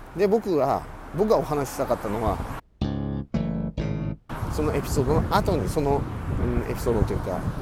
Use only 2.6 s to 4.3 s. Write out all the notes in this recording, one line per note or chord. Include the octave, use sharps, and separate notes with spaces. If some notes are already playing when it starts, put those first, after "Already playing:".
C#2 G#2
F#1 E3 A3
G#1 A2 C#3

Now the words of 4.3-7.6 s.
そのエピソードの後にその、うん、エピソードというか